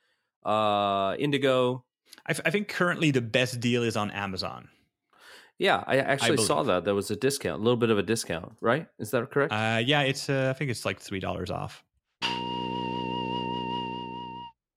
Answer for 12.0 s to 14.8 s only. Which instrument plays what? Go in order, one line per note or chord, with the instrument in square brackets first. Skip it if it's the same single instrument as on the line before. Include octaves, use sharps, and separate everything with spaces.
[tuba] B1 [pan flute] A#5